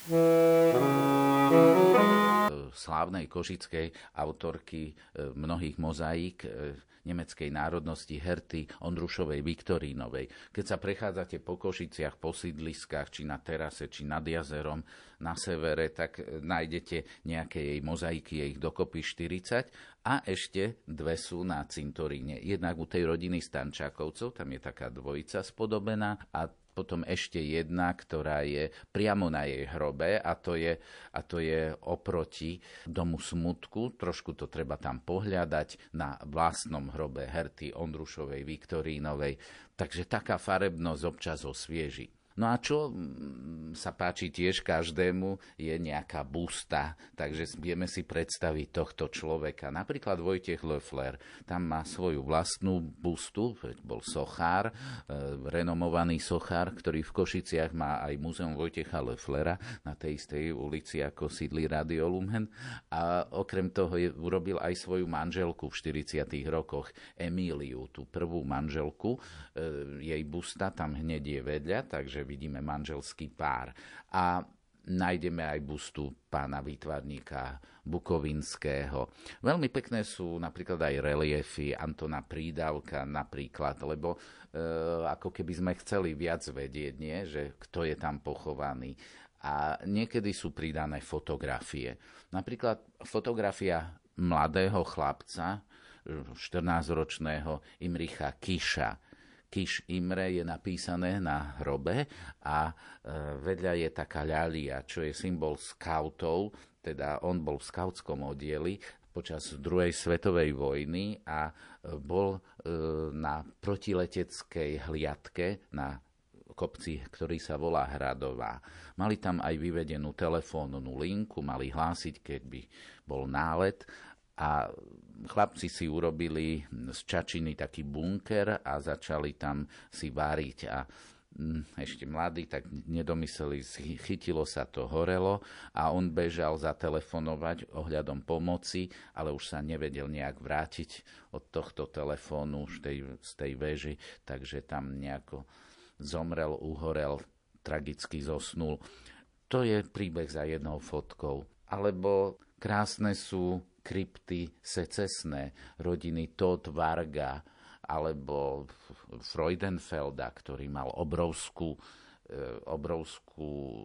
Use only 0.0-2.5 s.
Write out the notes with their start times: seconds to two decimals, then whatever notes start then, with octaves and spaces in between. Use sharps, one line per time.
0.08 E3
0.73 B2
0.79 C#3
1.50 E3
1.74 F#3
1.93 B3
1.97 G#3